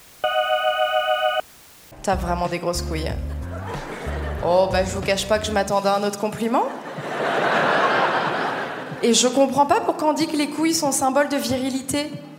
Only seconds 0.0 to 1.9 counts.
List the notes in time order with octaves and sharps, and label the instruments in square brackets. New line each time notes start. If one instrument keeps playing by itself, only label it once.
[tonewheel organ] D#5 F#5